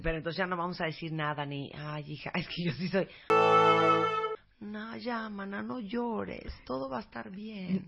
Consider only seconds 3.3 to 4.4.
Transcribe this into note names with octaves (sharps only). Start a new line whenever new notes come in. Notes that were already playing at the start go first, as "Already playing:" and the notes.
Already playing: A2 E3 A4